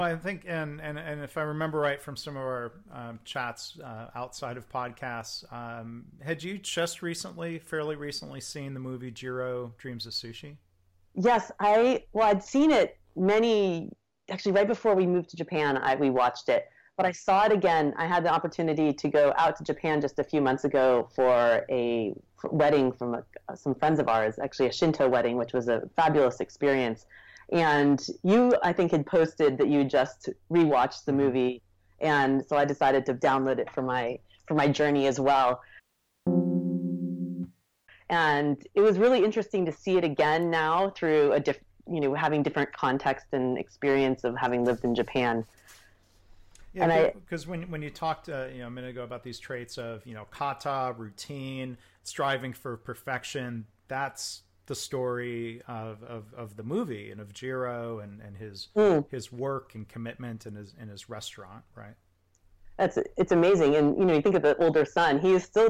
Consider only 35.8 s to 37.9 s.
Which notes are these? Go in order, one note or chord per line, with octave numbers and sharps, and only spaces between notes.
F3 F#3 C4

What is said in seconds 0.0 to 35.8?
well, I think, and, and and if I remember right from some of our um, chats uh, outside of podcasts, um, had you just recently, fairly recently, seen the movie Jiro Dreams of Sushi? Yes, I well, I'd seen it many actually right before we moved to Japan. I we watched it, but I saw it again. I had the opportunity to go out to Japan just a few months ago for a wedding from a, some friends of ours, actually a Shinto wedding, which was a fabulous experience and you, I think, had posted that you just rewatched the movie, and so I decided to download it for my for my journey as well.